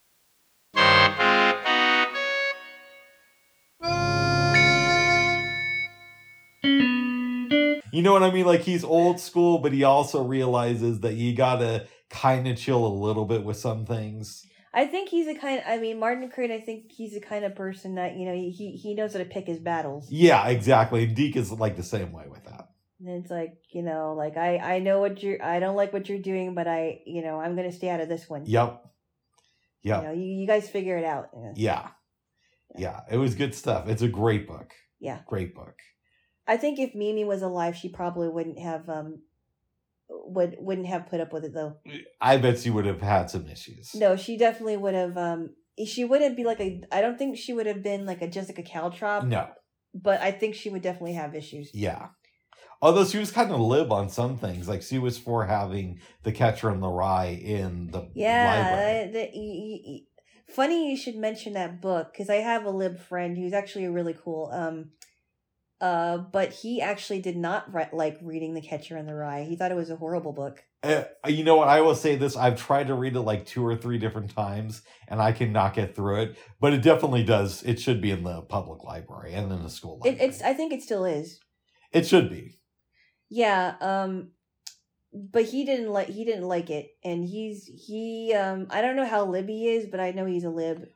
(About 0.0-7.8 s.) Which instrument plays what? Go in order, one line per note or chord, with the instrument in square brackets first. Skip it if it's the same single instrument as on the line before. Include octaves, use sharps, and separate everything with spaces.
[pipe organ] G2 D#3 C5 C#5 C6
G#3 C4 F4
B3 D#4 F#4
C#5
[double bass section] G#1 C#3 [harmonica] F4
[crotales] A6 C#7
[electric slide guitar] C#4
B3
D4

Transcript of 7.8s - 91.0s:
You know what I mean? Like he's old school, but he also realizes that you gotta kind of chill a little bit with some things. I think he's the kind. I mean, Martin Crane. I think he's the kind of person that you know he he knows how to pick his battles. Yeah, exactly. And Deke is like the same way with that. And it's like you know, like I I know what you're. I don't like what you're doing, but I you know I'm gonna stay out of this one. Yep. You know, you, you guys figure it out. Yeah. Yeah. Yeah. It was good stuff. It's a great book. Yeah. Great book. I think if Mimi was alive, she probably wouldn't have um would wouldn't have put up with it though. I bet she would have had some issues. No, she definitely would have. Um, she wouldn't be like a. I don't think she would have been like a Jessica Caltrop. No. but I think she would definitely have issues. Yeah. Although she was kind of lib on some things, like she was for having the catcher in the rye in the. Yeah, the, y- y- y- funny you should mention that book because I have a lib friend who's actually a really cool. Um, uh, but he actually did not re- like reading The Catcher in the Rye. He thought it was a horrible book. Uh, you know what? I will say this: I've tried to read it like two or three different times, and I cannot get through it. But it definitely does. It should be in the public library and in the school It, library. it's. I think it still is. it should be. Yeah. Um, but he didn't like. He didn't like it, and he's he. Um, I don't know how libby is, but I know he's a lib.